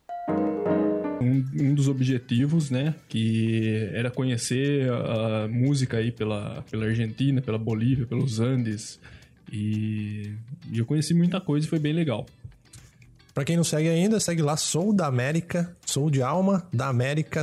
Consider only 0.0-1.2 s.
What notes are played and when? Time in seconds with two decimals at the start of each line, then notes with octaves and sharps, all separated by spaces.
0.09 F5
0.28 F#2 D#3 G#3 D#4 A#4
0.38 B4
0.47 A#4
0.57 G#4
0.66 F#2 D#3 G#3 D#4 D#5
1.04 D4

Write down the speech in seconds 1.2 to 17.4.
Um, um dos objetivos, né, que era conhecer a, a música aí pela, pela Argentina, pela Bolívia, pelos Andes. E, e eu conheci muita coisa e foi bem legal. Pra quem não segue ainda, segue lá Sou da América, Sou de Alma da América